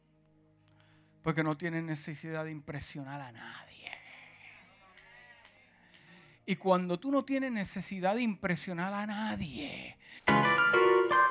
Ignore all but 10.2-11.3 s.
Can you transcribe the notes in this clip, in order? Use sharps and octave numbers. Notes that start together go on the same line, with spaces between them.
C#3 E3 G#3 F4 B4
B4 D5
F6
F4 F#4 A#4 B4 D5
D5 C6 G6